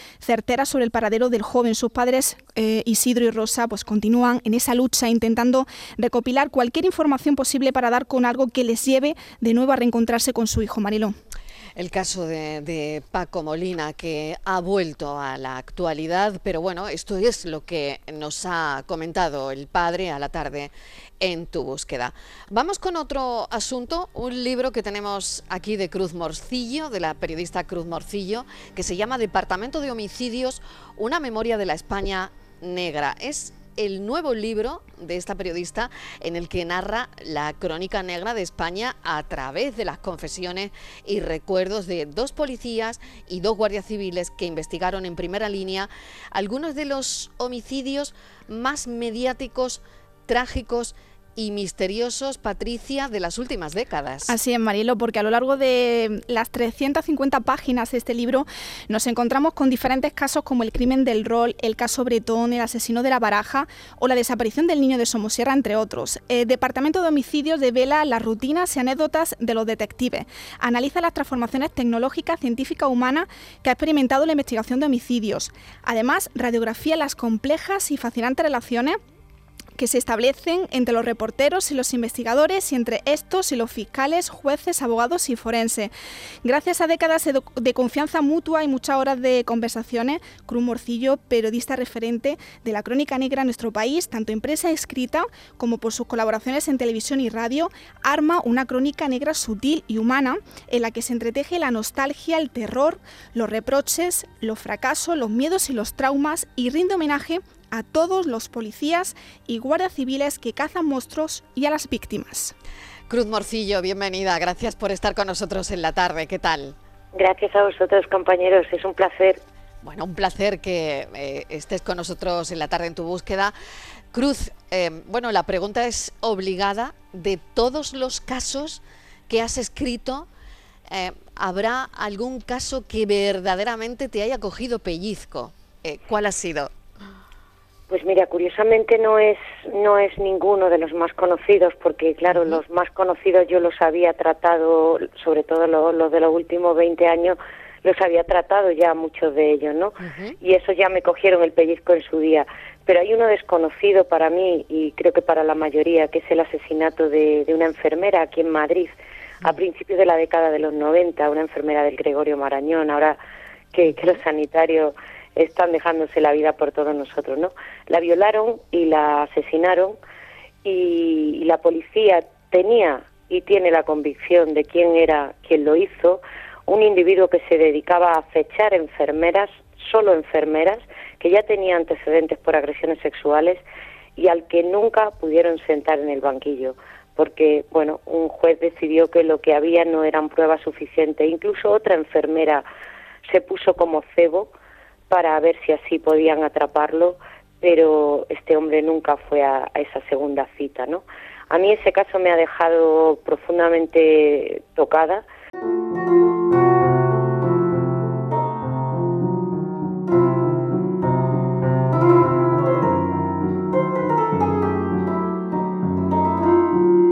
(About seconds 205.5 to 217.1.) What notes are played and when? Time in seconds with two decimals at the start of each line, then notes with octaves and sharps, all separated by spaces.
205.53 F#4
205.62 A3 F4
205.91 F3 F#4
206.07 F4
206.21 A3
206.51 C3 F#4
206.81 C3
207.11 A3
207.42 F3 E4
207.72 C3
208.02 A3
208.31 A3 D#4
208.62 C3
208.92 F3
209.21 F#3
209.52 D#3
209.82 F#3
210.07 C3 E4 F4
210.43 D#3
210.71 F#3
211.02 C3 D#4
211.32 F#3
211.62 C3
211.92 D#3 E4
212.01 F4
212.09 E4
212.22 C3
212.52 D#3
212.58 C#5
212.66 C5
212.74 B4
212.82 F#2 A#4
213.12 D#3
213.42 F#3
213.72 D#3 C5
213.95 B4
214.02 D#3
214.09 A#4
214.18 A4
214.32 F#2
214.40 G#4
214.62 A3 G4
214.92 F#3
215.07 E4
215.22 A3
215.52 F#3 D#4
215.83 F#2
215.97 E4
216.11 A3 D#4
216.25 E4
216.37 E4
216.42 D#4 F4
216.73 F#3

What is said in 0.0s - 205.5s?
certeras sobre el paradero del joven. Sus padres, eh, Isidro y Rosa, pues continúan en esa lucha intentando recopilar cualquier información posible para dar con algo que les lleve de nuevo a reencontrarse con su hijo, Marilo el caso de, Paco Molina, que ha vuelto a la actualidad, pero bueno, esto es lo que nos ha comentado el padre a la tarde en tu búsqueda. Vamos con otro asunto, un libro que tenemos aquí de Cruz Morcillo, de la periodista Cruz Morcillo, que se llama Departamento de Homicidios, una memoria de la España negra. Es el nuevo libro de esta periodista en el que narra la crónica negra de España a través de las confesiones y recuerdos de dos policías y dos guardias civiles que investigaron en primera línea algunos de los homicidios más mediáticos, trágicos y misteriosos, Patricia, de las últimas décadas. Así es, Marilo, porque a lo largo de las 350 páginas de este libro nos encontramos con diferentes casos como el crimen del rol, el caso Bretón, el asesino de la baraja o la desaparición del niño de Somosierra, entre otros. El Departamento de Homicidios devela las rutinas y anécdotas de los detectives, analiza las transformaciones tecnológicas, científicas, humanas que ha experimentado la investigación de homicidios. Además, radiografía las complejas y fascinantes relaciones que se establecen entre los reporteros y los investigadores y entre estos y los fiscales, jueces, abogados y forenses. Gracias a décadas de, confianza mutua y muchas horas de conversaciones, Cruz Morcillo, periodista referente de la crónica negra en nuestro país, tanto en prensa escrita como por sus colaboraciones en televisión y radio, arma una crónica negra sutil y humana en la que se entreteje la nostalgia, el terror, los reproches, los fracasos, los miedos y los traumas y rinde homenaje a todos los policías y guardias civiles que cazan monstruos y a las víctimas. Cruz Morcillo, bienvenida. Gracias por estar con nosotros en la tarde. ¿Qué tal? Gracias a vosotros, compañeros. Es un placer. Bueno, un placer que eh, estés con nosotros en la tarde en tu búsqueda. Cruz, eh, bueno, la pregunta es obligada. De todos los casos que has escrito, eh, ¿habrá algún caso que verdaderamente te haya cogido pellizco? ¿Cuál ha sido? Pues mira, curiosamente no es no es ninguno de los más conocidos, porque claro, los más conocidos yo los había tratado, sobre todo los de los últimos 20 años, los había tratado ya muchos de ellos, ¿no? Y eso ya me cogieron el pellizco en su día. Pero hay uno desconocido para mí y creo que para la mayoría, que es el asesinato de, una enfermera aquí en Madrid a principios de la década de los 90, una enfermera del Gregorio Marañón, ahora que, que los sanitarios están dejándose la vida por todos nosotros, ¿no? La violaron y la asesinaron y, la policía tenía y tiene la convicción de quién era quien lo hizo, un individuo que se dedicaba a fechar enfermeras, solo enfermeras, que ya tenía antecedentes por agresiones sexuales y al que nunca pudieron sentar en el banquillo, porque, bueno, un juez decidió que lo que había no eran pruebas suficientes. Incluso otra enfermera se puso como cebo para ver si así podían atraparlo, pero este hombre nunca fue a, esa segunda cita, ¿no? A mí ese caso me ha dejado profundamente tocada